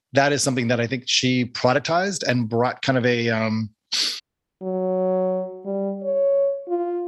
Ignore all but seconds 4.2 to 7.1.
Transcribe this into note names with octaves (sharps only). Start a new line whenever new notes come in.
F#3
G3
C#5
F4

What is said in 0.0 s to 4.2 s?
that is something that i think she productized and brought kind of a um